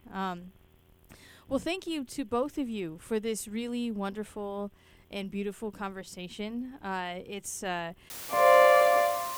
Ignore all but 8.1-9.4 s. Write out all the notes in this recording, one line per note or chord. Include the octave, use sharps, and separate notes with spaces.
C5 D5 F5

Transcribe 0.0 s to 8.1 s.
Um, well, thank you to both of you for this really wonderful and beautiful conversation. Uh, it's uh,